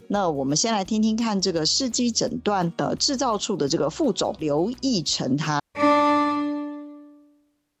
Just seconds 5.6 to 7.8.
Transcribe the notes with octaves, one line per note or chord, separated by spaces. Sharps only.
D4